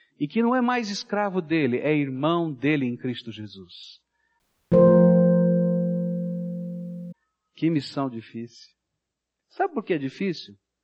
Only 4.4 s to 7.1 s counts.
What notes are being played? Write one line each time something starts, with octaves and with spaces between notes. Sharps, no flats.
F3 A3 A#4 C5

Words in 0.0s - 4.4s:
e que não é mais escravo dele, é irmão dele em Cristo Jesus.